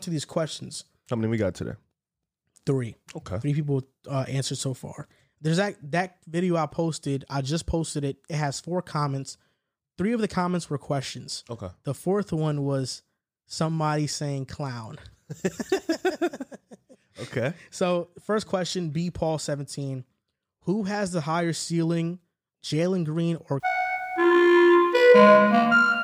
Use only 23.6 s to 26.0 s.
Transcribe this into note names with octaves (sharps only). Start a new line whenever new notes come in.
F#5
F4
B4
G#3
A#3
F6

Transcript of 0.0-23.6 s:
to these questions. How many we got today? Three, Okay. three people uh, answered so far. There's that that video I posted. I just posted it. It has four comments. Three of the comments were questions. Okay. The fourth one was somebody saying clown. Okay. So, first question, B Paul 17. Who has the higher ceiling, Jalen Green or